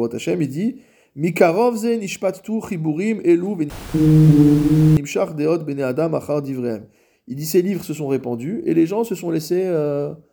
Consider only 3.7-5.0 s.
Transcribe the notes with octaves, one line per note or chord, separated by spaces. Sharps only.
D#3
D3
D#3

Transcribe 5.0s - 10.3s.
dit ces livres se sont répandus et les gens se sont laissés euh,